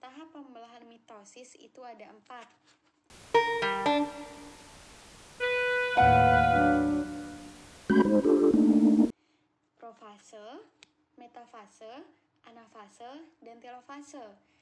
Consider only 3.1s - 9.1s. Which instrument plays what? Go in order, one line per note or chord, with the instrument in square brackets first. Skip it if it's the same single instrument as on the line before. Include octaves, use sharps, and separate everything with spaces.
[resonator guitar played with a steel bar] A#4
G3
D4
[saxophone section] B4
[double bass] D#2 A2 [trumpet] F5 [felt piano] F#5
[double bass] F#3 D4
[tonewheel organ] G#3 A3 C#4 F#4 B5 G6
G#3 D#4 C5
D4 F4 G4 A4
A3 A#3 D4 D#4